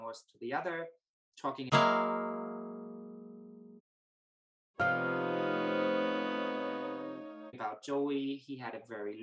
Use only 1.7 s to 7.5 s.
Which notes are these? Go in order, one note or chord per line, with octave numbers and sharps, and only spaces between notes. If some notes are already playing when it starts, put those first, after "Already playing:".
F#3 G#3 A#3 E4 F5
C3 F3 A3 B3 D#4 C#5 F5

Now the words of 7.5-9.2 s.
about Joey, he had a very